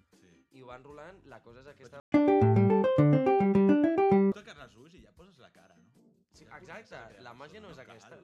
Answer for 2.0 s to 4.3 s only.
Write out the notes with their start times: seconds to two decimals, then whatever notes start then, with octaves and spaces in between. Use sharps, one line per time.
2.14 D4
2.28 G4
2.41 A2
2.56 G3
2.70 A4
2.84 C5
2.98 D3
3.13 C4
3.26 G4
3.40 G3
3.55 G3
3.69 D4
3.84 E4
3.98 G4
4.12 G3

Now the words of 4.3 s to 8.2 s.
tu toques els ulls i ja poses la cara, no? Sí, Ja exacte, la màgia no és aquesta, cal.